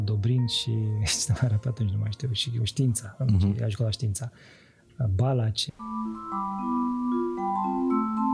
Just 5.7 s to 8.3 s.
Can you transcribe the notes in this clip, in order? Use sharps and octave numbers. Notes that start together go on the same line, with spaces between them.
A3 B5 D6
E4
C6 E6
G3 B5 D6
B3 E4
B3
F4
G3 G5 B5
A5 C6
C4 F4
A3 C6 E6
C4 A5 C6